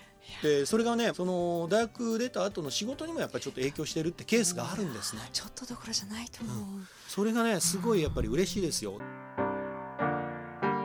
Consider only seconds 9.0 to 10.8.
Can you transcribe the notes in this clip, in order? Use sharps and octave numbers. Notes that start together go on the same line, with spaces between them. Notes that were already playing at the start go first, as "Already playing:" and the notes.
Already playing: C3 G3 D4
C2 C3 G3 D4
F2 D3 A#3 D4
D3 G3 A#3